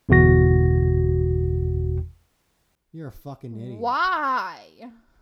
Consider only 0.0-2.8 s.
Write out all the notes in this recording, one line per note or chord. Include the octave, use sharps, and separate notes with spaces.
G1 E2 B2 F#4 A#6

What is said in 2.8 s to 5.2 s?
You're a fucking idiot. why?